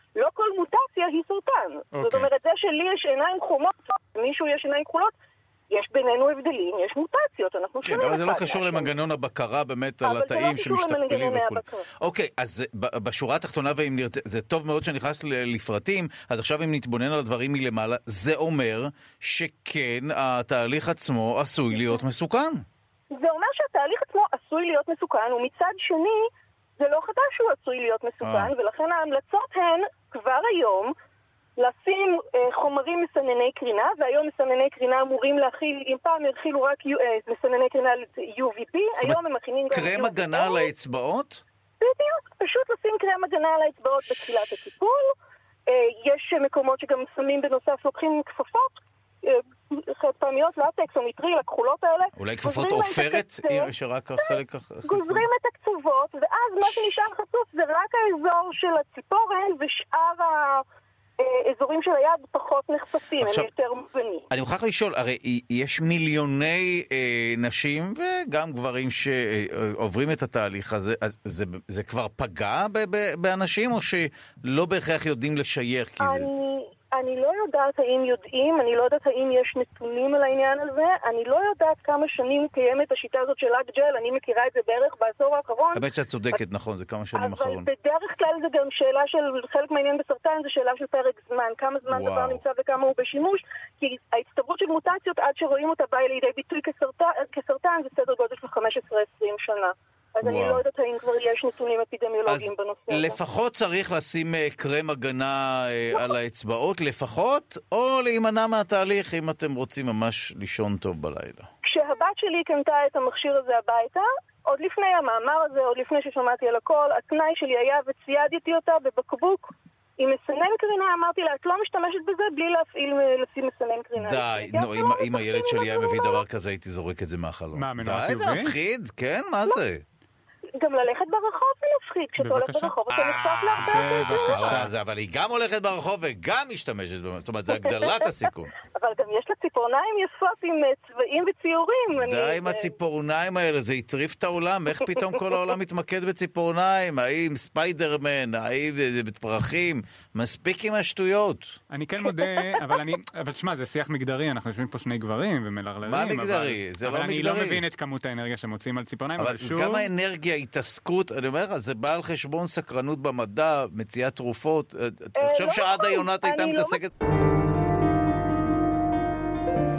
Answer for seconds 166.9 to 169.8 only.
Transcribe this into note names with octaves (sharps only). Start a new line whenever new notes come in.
G1 G2 D#3 A4
G4
A4
F4
G4
D#4
F4
D#4
D#4
D#4
F4
F4
D#4
F4
F4
C5
D3 D5